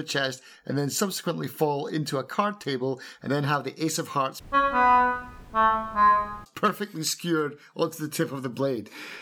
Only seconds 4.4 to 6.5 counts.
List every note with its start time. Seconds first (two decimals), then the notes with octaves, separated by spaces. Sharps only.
4.53 C#4
4.73 B3
5.55 A3
5.96 G#3